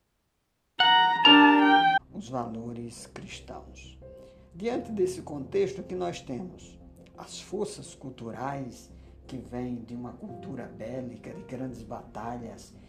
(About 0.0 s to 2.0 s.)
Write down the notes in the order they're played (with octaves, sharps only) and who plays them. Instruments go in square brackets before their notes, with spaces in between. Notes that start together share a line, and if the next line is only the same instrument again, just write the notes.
[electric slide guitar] F#5 [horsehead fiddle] A#5
[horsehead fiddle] D4 A5 [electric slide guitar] G4 A#4 A#5
[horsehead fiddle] G5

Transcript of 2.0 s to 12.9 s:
os valores cristãos. Diante desse contexto que nós temos as forças culturais que vêm de uma cultura bélica, de grandes batalhas